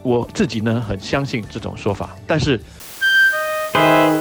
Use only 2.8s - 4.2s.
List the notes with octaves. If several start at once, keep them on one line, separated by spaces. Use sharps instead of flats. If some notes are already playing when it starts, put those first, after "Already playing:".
G6
D#5
D#3 G#4 B4 C5 E5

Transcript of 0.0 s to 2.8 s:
我自己呢，很相信这种说法，但是。